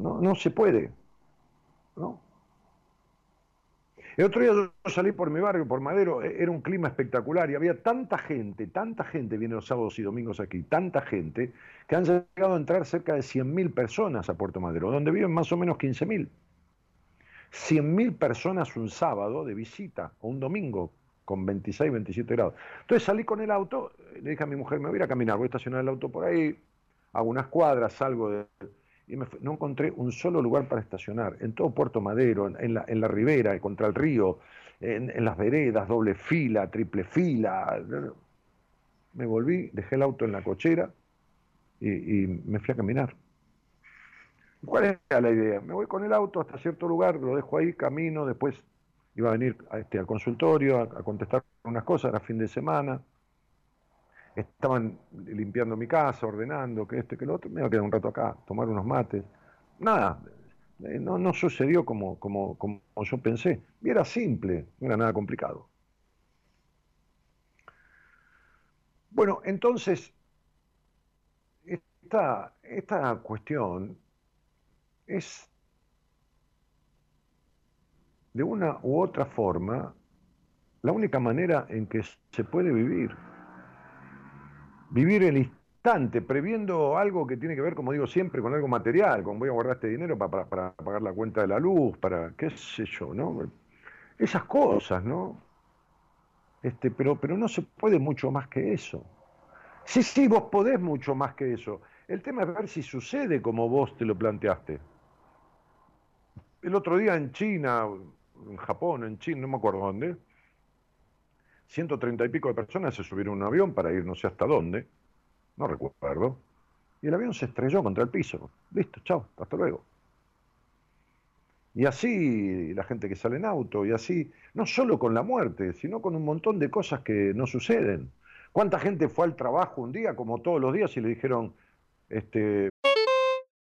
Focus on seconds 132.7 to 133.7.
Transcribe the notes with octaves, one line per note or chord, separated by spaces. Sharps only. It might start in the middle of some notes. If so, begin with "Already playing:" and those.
C#5
A4
C5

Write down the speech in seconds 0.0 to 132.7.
no, no se puede. ¿no? El otro día yo salí por mi barrio, por Madero, e, era un clima espectacular y había tanta gente, tanta gente viene los sábados y domingos aquí, tanta gente, que han llegado a entrar cerca de 100.000 personas a Puerto Madero, donde viven más o menos 15.000. 100.000 personas un sábado de visita, o un domingo, con 26, 27 grados. Entonces salí con el auto, le dije a mi mujer, me voy a ir a caminar, voy a estacionar el auto por ahí, hago unas cuadras, salgo de, y no encontré un solo lugar para estacionar. En todo Puerto Madero, en la, en la ribera, contra el río, en, las veredas, doble fila, triple fila. Me volví, dejé el auto en la cochera y, me fui a caminar. ¿Cuál era la idea? Me voy con el auto hasta cierto lugar, lo dejo ahí, camino, después iba a venir este, al consultorio a, contestar unas cosas, era fin de semana estaban limpiando mi casa, ordenando, que este, que lo otro, me iba a quedar un rato acá, tomar unos mates. Nada, eh, no, no sucedió como, como, como yo pensé. Y era simple, no era nada complicado. Bueno, entonces, esta, esta cuestión es de una u otra forma la única manera en que se puede vivir vivir el instante, previendo algo que tiene que ver, como digo siempre, con algo material, como voy a guardar este dinero para, pagar la cuenta de la luz, para qué sé yo, ¿no? Esas cosas, ¿no? Este, pero, pero no se puede mucho más que eso. Sí, sí, vos podés mucho más que eso. El tema es ver si sucede como vos te lo planteaste. El otro día en China, en Japón, en China, no me acuerdo dónde, 130 y pico de personas se subieron a un avión para ir no sé hasta dónde, no recuerdo, y el avión se estrelló contra el piso. Listo, chao, hasta luego. Y así la gente que sale en auto, y así, no solo con la muerte, sino con un montón de cosas que no suceden. ¿Cuánta gente fue al trabajo un día, como todos los días, y le dijeron, este,